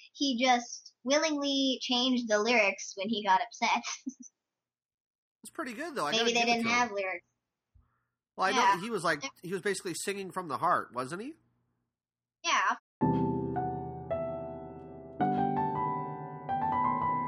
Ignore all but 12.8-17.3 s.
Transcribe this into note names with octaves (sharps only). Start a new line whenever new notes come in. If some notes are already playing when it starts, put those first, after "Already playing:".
E2 C3 E3 G3 A5
F#5
E5
D3 G3 B3 F#5
G5
A5
B5
G5
A5
B5
C6
B5